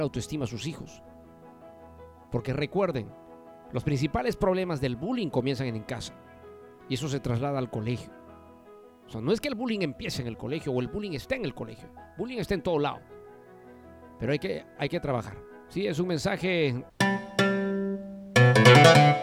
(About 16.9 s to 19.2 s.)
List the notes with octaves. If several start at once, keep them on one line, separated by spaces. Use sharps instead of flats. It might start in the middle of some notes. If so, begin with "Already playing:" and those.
G3
G3
B2
A2
B2
D3
E3
D3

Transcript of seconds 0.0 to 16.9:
autoestima a sus hijos. Porque recuerden, los principales problemas del bullying comienzan en casa y eso se traslada al colegio. O sea, no es que el bullying empiece en el colegio o el bullying esté en el colegio. bullying está en todo lado. Pero hay que, hay que trabajar. Sí, es un mensaje